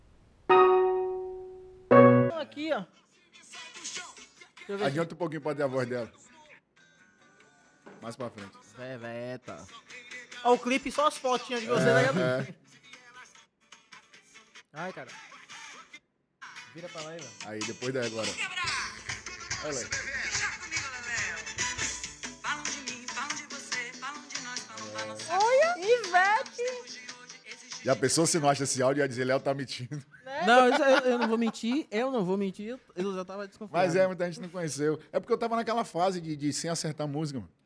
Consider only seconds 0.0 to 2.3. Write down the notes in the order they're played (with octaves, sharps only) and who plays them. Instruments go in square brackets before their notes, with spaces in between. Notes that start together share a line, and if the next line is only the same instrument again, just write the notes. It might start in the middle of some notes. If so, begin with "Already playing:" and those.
[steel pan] F#4 A#5 D#6
[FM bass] B2 [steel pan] B4 C#5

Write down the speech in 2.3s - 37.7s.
Não, aqui, ó. Adianta um pouquinho pra ter a voz dela. Mais pra frente. Veveta. Ó, o clipe, só as fotinhas de você, tá ligado? É, Ai, cara. Vira pra lá aí, velho. aí, depois da agora. Olha aí. De Ivete! E a pessoa, se não acha esse áudio, ia dizer, Léo tá mentindo. Não, isso eu, eu não vou mentir, eu não vou mentir, eu- eu já tava desconfiado. Mas é, muita gente não conheceu. É porque eu tava naquela fase de, de sem acertar música, mano.